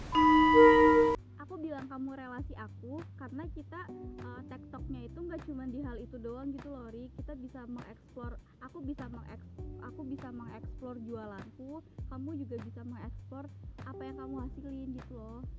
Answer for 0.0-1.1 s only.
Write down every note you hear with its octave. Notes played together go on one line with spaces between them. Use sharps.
D#4 B5
A#4